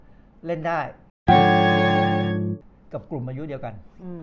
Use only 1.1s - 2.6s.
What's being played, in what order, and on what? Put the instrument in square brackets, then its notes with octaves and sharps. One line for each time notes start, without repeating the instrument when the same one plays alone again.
[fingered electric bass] G#2 F3 [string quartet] D3 C#5 G#6 [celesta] F#5 [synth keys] G5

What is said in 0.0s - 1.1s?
เล่นได้